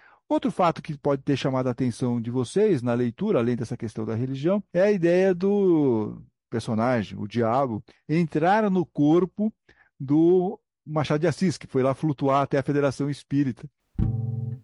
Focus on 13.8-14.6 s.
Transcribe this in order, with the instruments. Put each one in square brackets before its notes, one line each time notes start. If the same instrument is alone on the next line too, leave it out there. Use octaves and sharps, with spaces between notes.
[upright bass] A2 C3